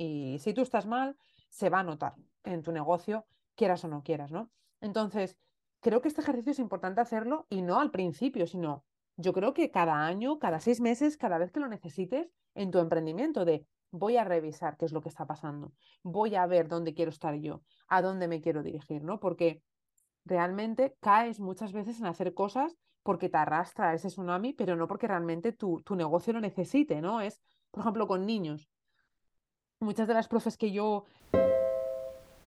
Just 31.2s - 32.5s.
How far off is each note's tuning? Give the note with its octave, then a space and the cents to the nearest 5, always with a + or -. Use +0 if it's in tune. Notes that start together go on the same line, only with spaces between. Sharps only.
C5 +20 E5 -20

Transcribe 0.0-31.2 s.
Y si tú estás mal, se va a notar en tu negocio, quieras o no quieras, ¿no? Entonces, creo que este ejercicio es importante hacerlo y no al principio, sino yo creo que cada año, cada seis meses, cada vez que lo necesites en tu emprendimiento, de voy a revisar qué es lo que está pasando, voy a ver dónde quiero estar yo, a dónde me quiero dirigir, ¿no? Porque realmente caes muchas veces en hacer cosas porque te arrastra ese tsunami, pero no porque realmente tu, tu negocio lo necesite, ¿no? Es, por ejemplo, con niños. Muchas de las profes que yo